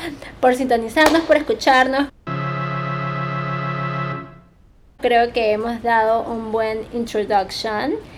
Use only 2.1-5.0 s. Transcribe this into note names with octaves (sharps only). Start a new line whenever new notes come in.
C#3 F3 E5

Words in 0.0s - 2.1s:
Por sintonizarnos, por escucharnos.